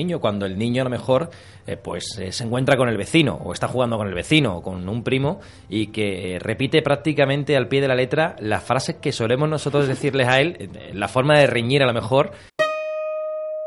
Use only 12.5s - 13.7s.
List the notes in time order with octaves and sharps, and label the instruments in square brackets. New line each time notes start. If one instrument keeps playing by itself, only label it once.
[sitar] D#5